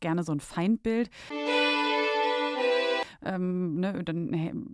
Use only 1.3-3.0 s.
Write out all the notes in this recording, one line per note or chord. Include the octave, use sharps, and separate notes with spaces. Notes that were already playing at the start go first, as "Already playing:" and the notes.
Already playing: D4 A4
B4
A4
B4
C4 E4 G4 B4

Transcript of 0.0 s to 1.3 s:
gerne so ein Feindbild.